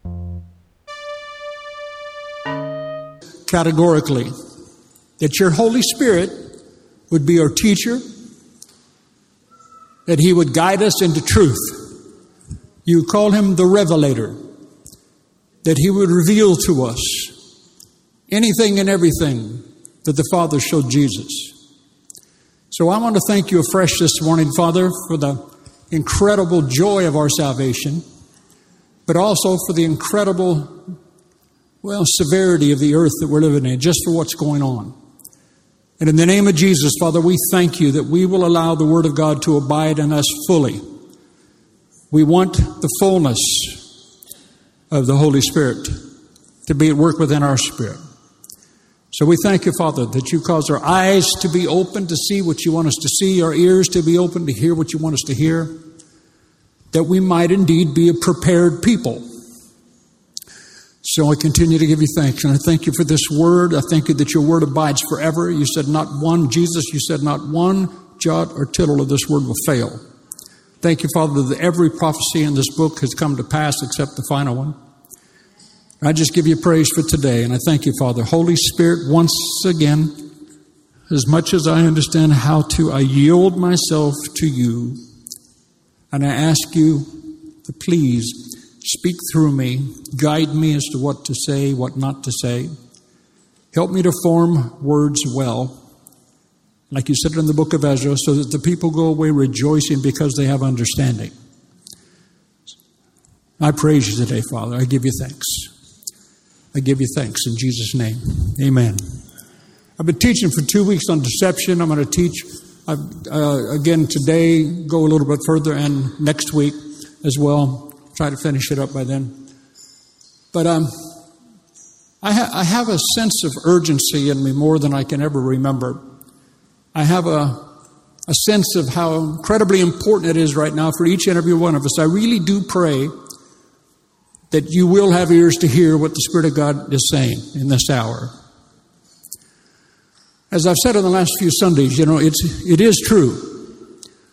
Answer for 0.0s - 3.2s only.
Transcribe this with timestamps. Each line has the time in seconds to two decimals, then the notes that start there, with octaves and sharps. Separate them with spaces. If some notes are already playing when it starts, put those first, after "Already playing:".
0.05 F2
0.87 D5
2.46 D3 C#4 D#5 B5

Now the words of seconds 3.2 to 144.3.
categorically that your Holy Spirit would be our teacher, that he would guide us into truth. You call him the revelator, that he would reveal to us anything and everything that the Father showed Jesus. So I want to thank you afresh this morning, Father, for the incredible joy of our salvation, but also for the incredible, well, severity of the earth that we're living in, just for what's going on. And in the name of Jesus, Father, we thank you that we will allow the Word of God to abide in us fully. We want the fullness of the Holy Spirit to be at work within our spirit. So we thank you, Father, that you cause our eyes to be open to see what you want us to see, our ears to be open to hear what you want us to hear, that we might indeed be a prepared people so I continue to give you thanks. And I thank you for this word. I thank you that your word abides forever. You said not one, Jesus, you said not one jot or tittle of this word will fail. Thank you, Father, that every prophecy in this book has come to pass except the final one. I just give you praise for today. And I thank you, Father. Holy Spirit, once again, as much as I understand how to, I yield myself to you. And I ask you to please Speak through me. Guide me as to what to say, what not to say. Help me to form words well, like you said in the book of Ezra, so that the people go away rejoicing because they have understanding. I praise you today, Father. I give you thanks. I give you thanks in Jesus' name. Amen. I've been teaching for two weeks on deception. I'm going to teach uh, again today, go a little bit further, and next week as well try to finish it up by then. But um, I, ha- I have a sense of urgency in me more than I can ever remember. I have a, a sense of how incredibly important it is right now for each and every one of us. I really do pray that you will have ears to hear what the Spirit of God is saying in this hour. As I've said in the last few Sundays, you know, it's, it is true